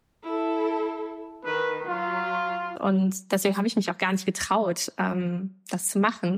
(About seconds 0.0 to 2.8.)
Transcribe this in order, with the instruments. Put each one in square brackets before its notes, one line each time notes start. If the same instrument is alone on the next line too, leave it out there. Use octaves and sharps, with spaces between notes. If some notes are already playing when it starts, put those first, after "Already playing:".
[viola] E4 A4
[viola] D#3 [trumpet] B4
[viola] F#3 [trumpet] F4